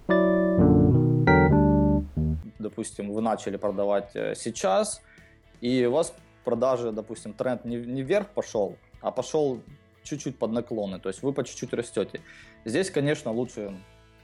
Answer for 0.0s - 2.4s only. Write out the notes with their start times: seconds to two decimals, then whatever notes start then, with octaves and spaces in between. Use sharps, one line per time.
0.09 F#3 E4 D5 A6
0.57 A#1 F#2 A#2 D3
0.91 B2 D#3
1.27 E2 D3 F#3 A#4 G5 B6
1.49 D2 G3 D4
2.17 D#2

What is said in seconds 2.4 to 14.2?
Допустим, вы начали продавать э, сейчас, и у вас продажи, допустим, тренд не, не вверх пошел, а пошел чуть-чуть под наклоны, то есть вы по чуть-чуть растете. Здесь, конечно, лучше